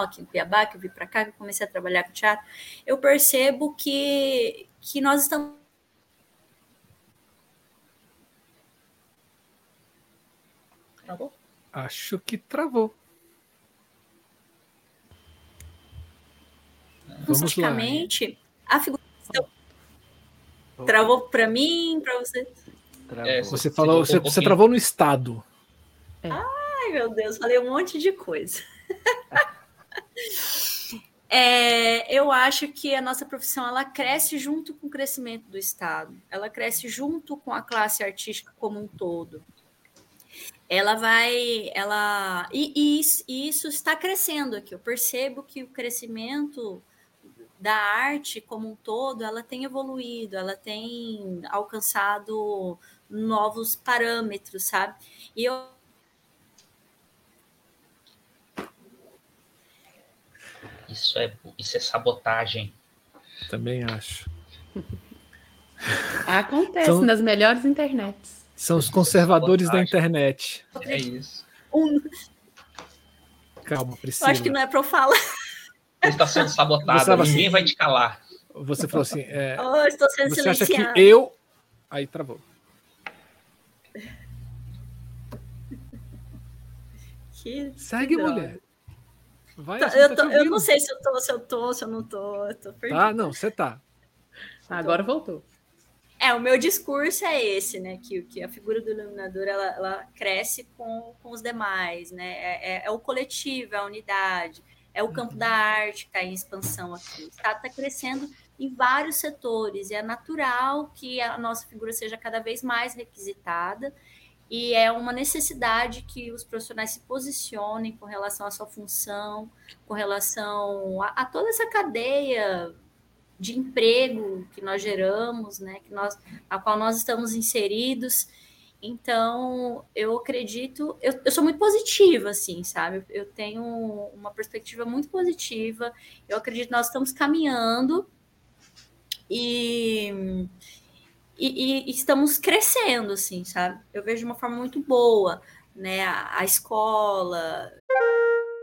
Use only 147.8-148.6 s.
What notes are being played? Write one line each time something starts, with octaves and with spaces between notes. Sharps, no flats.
C5
G5
A#4